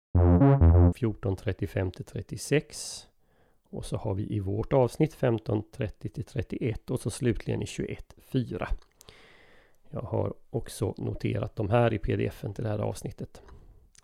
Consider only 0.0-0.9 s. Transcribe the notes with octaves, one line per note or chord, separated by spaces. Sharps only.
F2
C#3
E2
F2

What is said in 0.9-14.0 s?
14, 35 36 och så har vi i vårt avsnitt 1530 till 31 och så slutligen i 21.4. Jag har också noterat de här i pdfen till det här avsnittet.